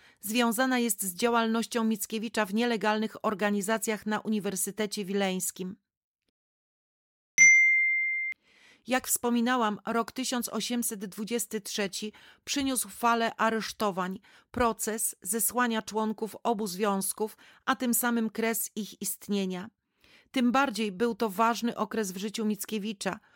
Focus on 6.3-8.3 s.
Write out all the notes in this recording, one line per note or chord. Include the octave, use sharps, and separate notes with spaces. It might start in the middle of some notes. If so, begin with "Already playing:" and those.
C7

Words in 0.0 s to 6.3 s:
związana jest z działalnością Mickiewicza w nielegalnych organizacjach na Uniwersytecie Wileńskim.